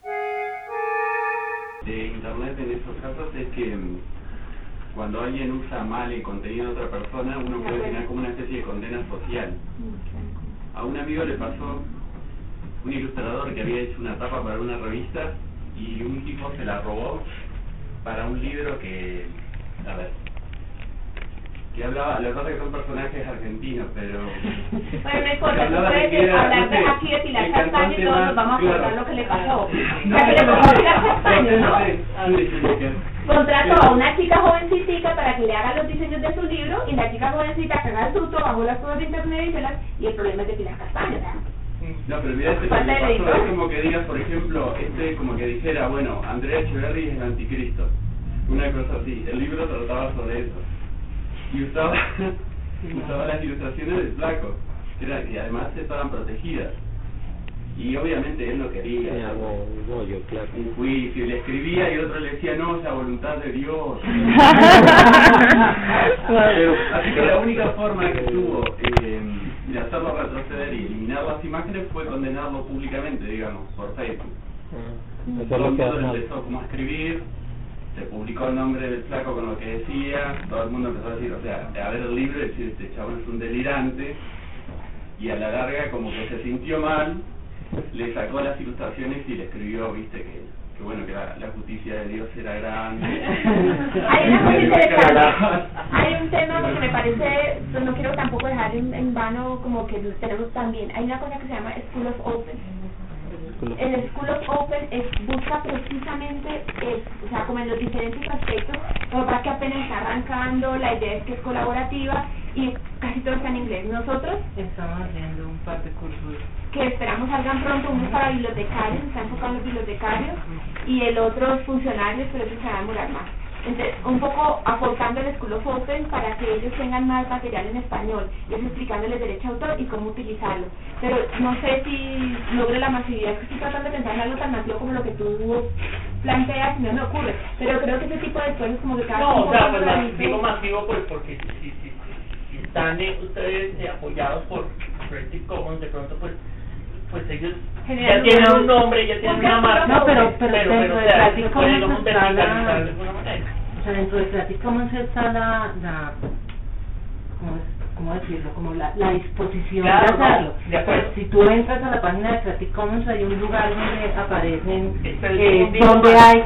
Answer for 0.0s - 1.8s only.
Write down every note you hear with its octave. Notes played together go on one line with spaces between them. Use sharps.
G#4 F5 F#5
A4 A#4 G#5 D6